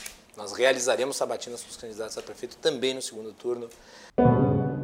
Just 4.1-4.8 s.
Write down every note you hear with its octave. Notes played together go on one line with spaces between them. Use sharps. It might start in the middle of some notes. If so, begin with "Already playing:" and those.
B3
B2
G2
C#3